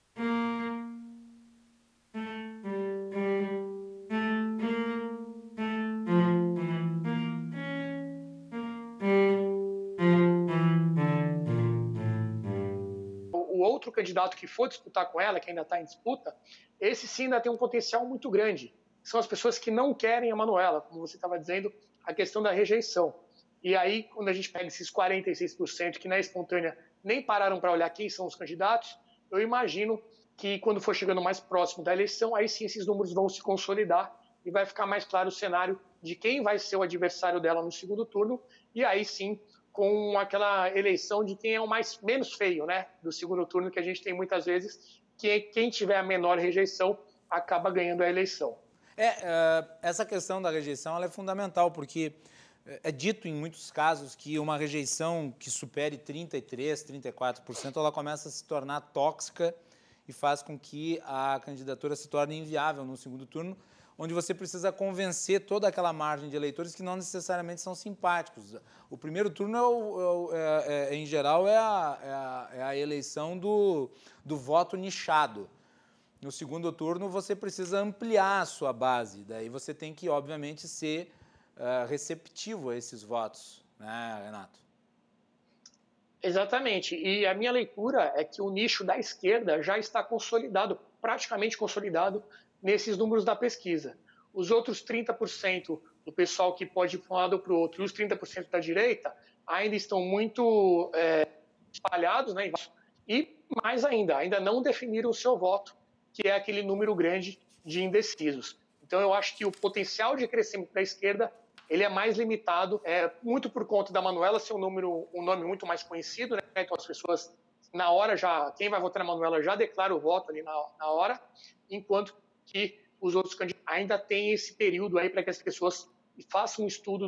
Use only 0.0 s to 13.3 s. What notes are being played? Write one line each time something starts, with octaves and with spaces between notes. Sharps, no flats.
A#3
A3
G3
G3
A3
A#3
A3
F3
E3
A#3
C#4
A#3
G3
F3
E3
D3
A#2
A2
G2